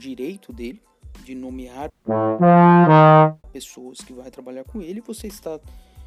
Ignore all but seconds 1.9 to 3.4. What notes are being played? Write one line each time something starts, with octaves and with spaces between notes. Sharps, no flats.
A2
F3
D#3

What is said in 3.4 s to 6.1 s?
pessoas que vai trabalhar com ele, você está